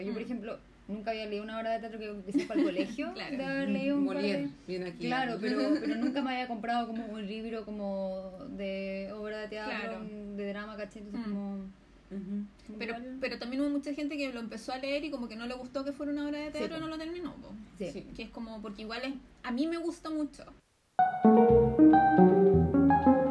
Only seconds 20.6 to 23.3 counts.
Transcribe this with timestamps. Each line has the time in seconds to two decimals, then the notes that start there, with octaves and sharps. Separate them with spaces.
20.99 F#5
21.25 A3
21.37 A#4
21.50 C2
21.79 D#4
21.93 G5
22.18 F#3
22.32 G4
22.54 E2
22.74 C#4
22.90 G#5
23.07 C4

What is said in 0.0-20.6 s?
Yo, por Mm. ejemplo, nunca había leído una obra de teatro que quizás para el colegio. Claro. De haber leído un par de- Molière, viene aquí. Claro, pero, pero nunca me había comprado como un libro como de obra de teatro, Claro. de drama, ¿cachai? Entonces Mm. como... Pero, pero también hubo mucha gente que lo empezó a leer y como que no le gustó que fuera una obra de teatro Sí, y no lo terminó. Sí. Que es como, porque igual es, a mí me gusta mucho,